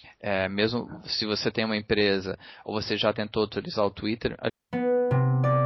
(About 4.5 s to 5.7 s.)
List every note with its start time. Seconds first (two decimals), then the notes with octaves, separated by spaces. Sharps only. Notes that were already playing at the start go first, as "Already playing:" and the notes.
4.73 B3
5.11 C3
5.44 D5